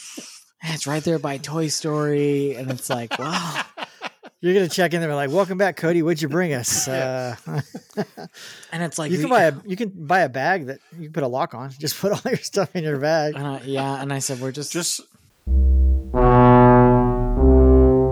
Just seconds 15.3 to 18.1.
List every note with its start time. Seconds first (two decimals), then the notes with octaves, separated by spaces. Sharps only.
15.47 C2
16.14 D#1 B2
17.37 C2 C3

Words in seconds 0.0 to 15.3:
it's right there by Toy Story, and it's like, wow, you're gonna check in there like, "Welcome back, Cody. What'd you bring us?" Uh, and it's like, you can the- buy a you can buy a bag that you can put a lock on. Just put all your stuff in your bag. and I- yeah, and I said, we're just, Just,